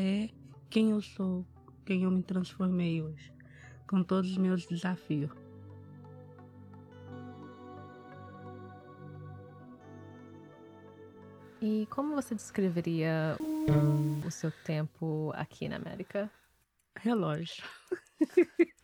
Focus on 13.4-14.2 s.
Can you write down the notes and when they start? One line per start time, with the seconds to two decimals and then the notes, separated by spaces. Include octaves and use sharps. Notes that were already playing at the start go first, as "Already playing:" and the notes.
Already playing: D#4
13.68 D3